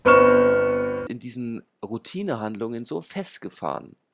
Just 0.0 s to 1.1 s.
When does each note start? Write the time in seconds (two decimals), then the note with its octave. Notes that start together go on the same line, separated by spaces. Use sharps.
0.05 G1 B3 C4 C#6 F6 E7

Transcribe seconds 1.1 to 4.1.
in diesen Routinehandlungen so festgefahren,